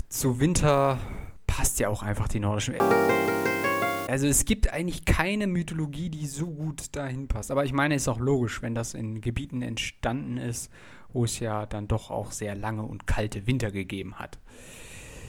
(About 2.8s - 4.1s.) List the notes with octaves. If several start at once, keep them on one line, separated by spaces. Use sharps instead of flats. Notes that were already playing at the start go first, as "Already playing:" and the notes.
Already playing: G2 E3 A#3 C#4 G4
A#4
C5
A#4
C5
C#5
F5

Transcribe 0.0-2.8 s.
zu Winter passt ja auch einfach die nordische.